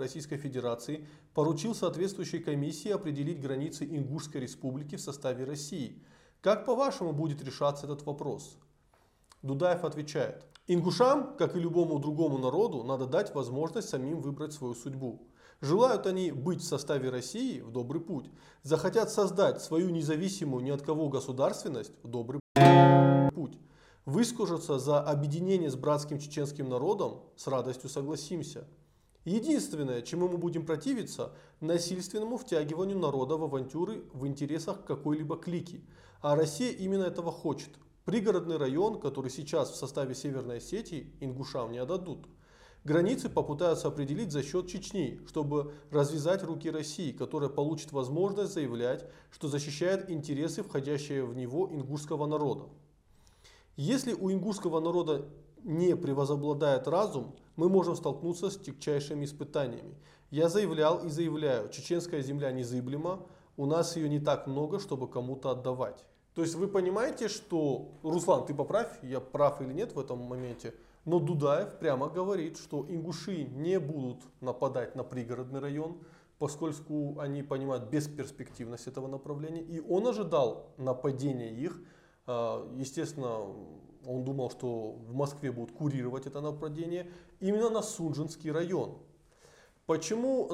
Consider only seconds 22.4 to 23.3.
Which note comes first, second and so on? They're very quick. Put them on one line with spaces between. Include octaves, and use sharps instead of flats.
C#3 F3 C#4